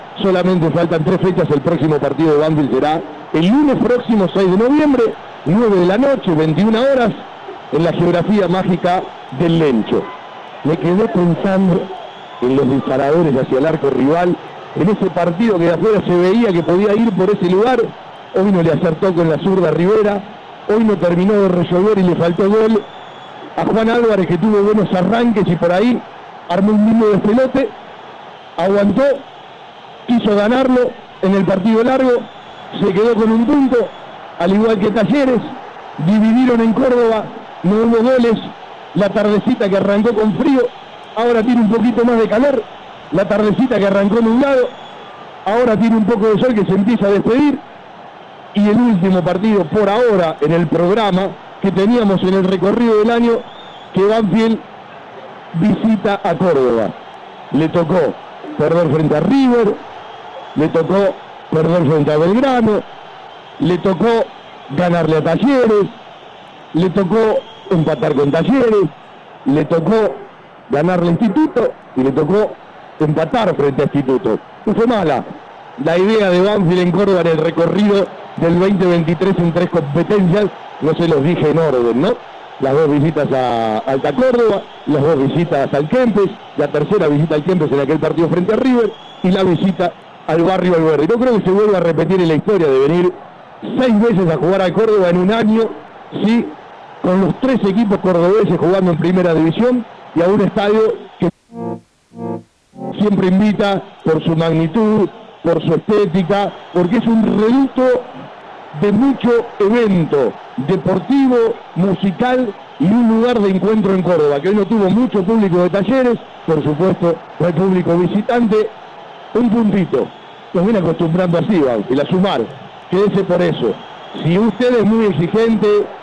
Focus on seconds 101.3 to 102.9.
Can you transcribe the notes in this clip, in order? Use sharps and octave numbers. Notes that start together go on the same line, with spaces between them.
A2 F3 A#3
A2 F3 A#3
C#3 F#3 A3 C4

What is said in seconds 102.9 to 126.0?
siempre invita por su magnitud, por su estética, porque es un reducto de mucho evento deportivo, musical y un lugar de encuentro en Córdoba, que hoy no tuvo mucho público de talleres, por supuesto, no hay público visitante, un puntito. Nos viene acostumbrando así, y a sumar, quédese por eso. Si usted es muy exigente